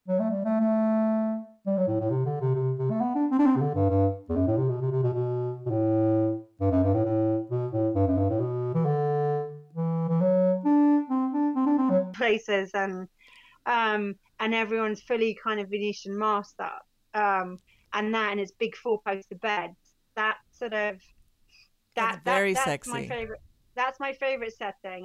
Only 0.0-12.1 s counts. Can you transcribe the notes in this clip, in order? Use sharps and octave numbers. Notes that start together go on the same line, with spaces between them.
F#3
A3
G3
A3
A3
G3
F#3
A2
A2
C3
D3
C3
C3
C3
A3
B3
D4
C4
D4
C4
C3
D3
G2
G2
E2
F#2
A2
C3
B2
C3
C3
B2
B2
B2
A2
G2
F#2
G2
A2
A2
B2
A2
G2
F#2
G2
A2
B2
E3
D3
E3
E3
F#3
D4
C4
D4
C4
D4
C4
F#3